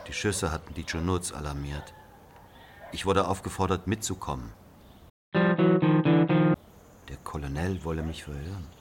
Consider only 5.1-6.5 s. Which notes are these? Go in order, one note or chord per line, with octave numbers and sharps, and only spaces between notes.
F3 G3
E3 F#3
D#3 F3
D3 E3
D#3 F3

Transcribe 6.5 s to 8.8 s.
Der Colonel wolle mich verhören.